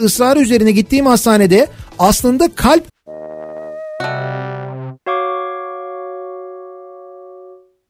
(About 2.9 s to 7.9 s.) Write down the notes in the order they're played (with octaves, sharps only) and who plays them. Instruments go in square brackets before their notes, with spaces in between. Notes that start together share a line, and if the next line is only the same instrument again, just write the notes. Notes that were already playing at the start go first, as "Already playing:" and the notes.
[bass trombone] D#2 [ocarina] D#5
[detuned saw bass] C3 [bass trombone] G3 [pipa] A3 F#4
[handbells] F#4 C#5 F5 C#6 D6